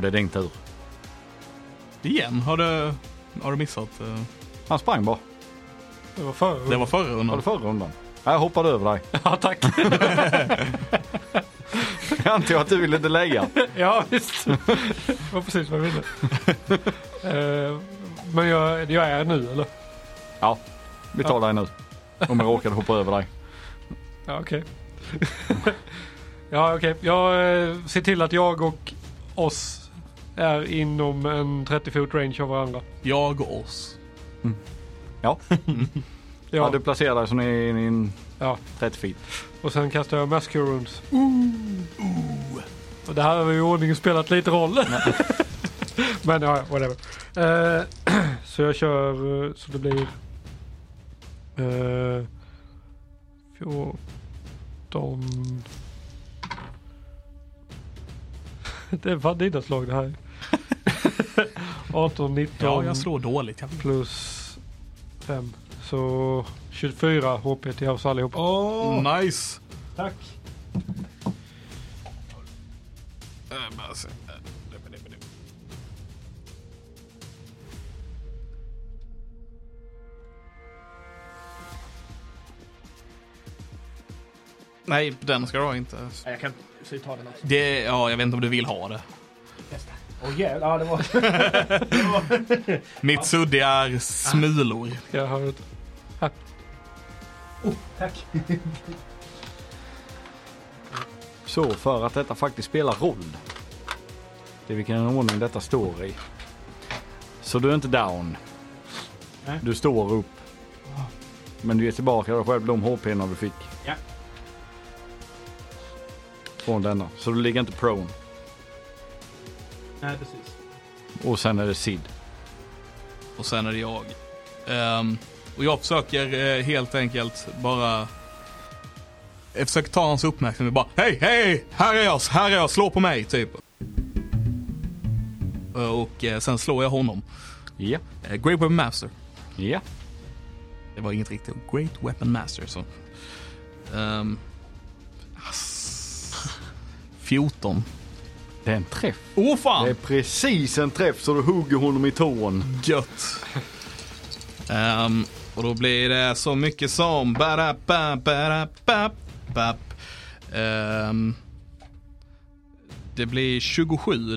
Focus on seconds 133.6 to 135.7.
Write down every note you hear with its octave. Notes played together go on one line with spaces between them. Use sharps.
G#2
C4
E4
A2
E2
D#3
F3
A2
A3
F#2
F#2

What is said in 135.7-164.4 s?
Eh, Och eh, sen slår jag honom. Ja. Eh, Great Weapon Master. Ja. Det var inget riktigt. Great Weapon Master. Så. Ehm, ass. 14. Det är en träff. Åh oh, Det fan! är precis en träff så du hugger honom i tån. Gött. Ehm, och då blir det så mycket som barappa, barappa, bap. Ehm, Det blir 27